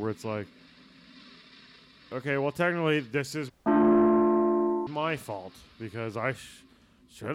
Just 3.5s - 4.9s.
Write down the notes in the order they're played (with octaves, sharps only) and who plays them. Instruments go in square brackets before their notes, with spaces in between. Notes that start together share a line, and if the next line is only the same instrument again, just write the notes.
[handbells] A3 D4 F4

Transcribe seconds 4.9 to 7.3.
my fault because I sh- should